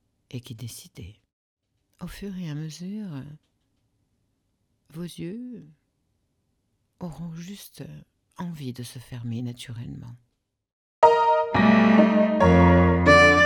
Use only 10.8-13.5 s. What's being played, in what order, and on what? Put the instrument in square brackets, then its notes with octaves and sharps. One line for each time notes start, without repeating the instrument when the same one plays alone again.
[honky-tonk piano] A#4 D#5 A#5
[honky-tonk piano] B1 A#6 [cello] G3 A3
[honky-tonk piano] D#4
[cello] F2 [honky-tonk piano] A#4 C#5
[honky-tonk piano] D3 [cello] D5